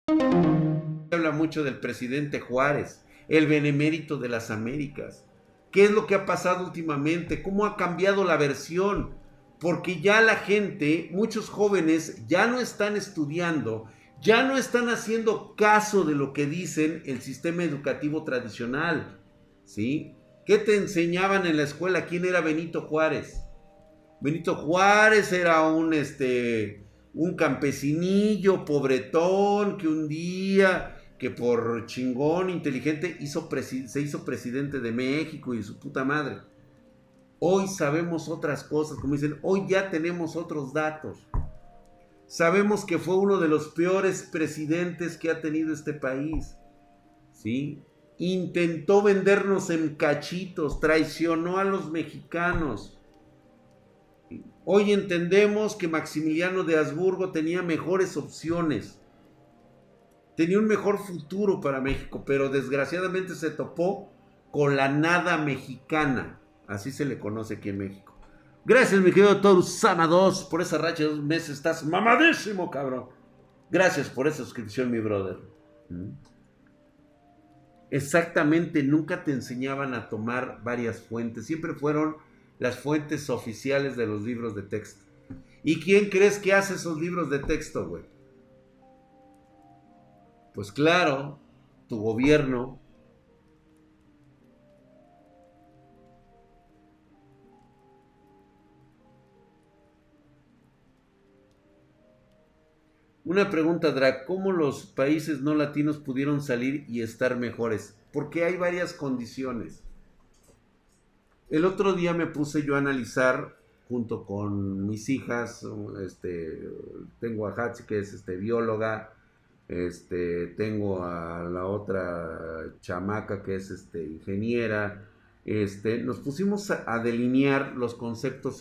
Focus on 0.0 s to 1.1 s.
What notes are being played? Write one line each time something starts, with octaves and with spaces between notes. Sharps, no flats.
D#4
C4
F3
D#3